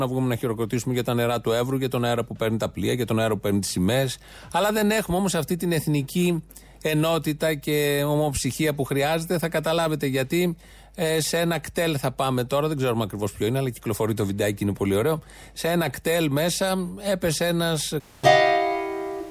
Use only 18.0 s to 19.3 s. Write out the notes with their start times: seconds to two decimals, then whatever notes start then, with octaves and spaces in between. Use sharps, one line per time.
18.24 E4 G4 D#5 F5 F#5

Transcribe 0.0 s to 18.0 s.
να βγούμε να χειροκροτήσουμε για τα νερά του Εύρου, για τον αέρα που παίρνει τα πλοία, για τον αέρα που παίρνει τις σημαίες. Αλλά δεν έχουμε όμως αυτή την εθνική ενότητα και ομοψυχία που χρειάζεται. Θα καταλάβετε γιατί. Ε, σε ένα κτέλ θα πάμε τώρα, δεν ξέρουμε ακριβώς ποιο είναι, αλλά κυκλοφορεί το βιντεάκι, είναι πολύ ωραίο. Σε ένα κτέλ μέσα έπεσε ένας